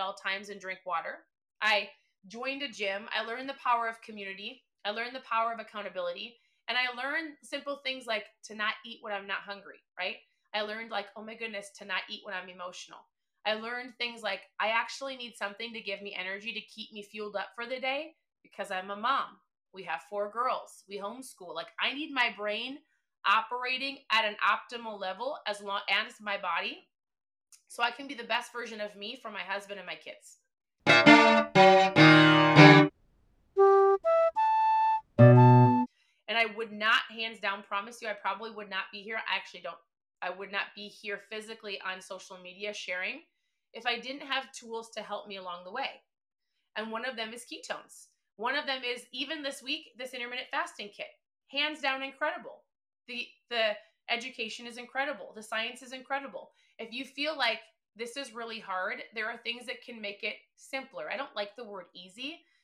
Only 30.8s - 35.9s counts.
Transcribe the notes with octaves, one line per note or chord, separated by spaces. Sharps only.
A#2 E5
A3 D4
F#3
A#2 D#3 D#4
D3 E3 G3
G4
E5
A5
B2 D5
A5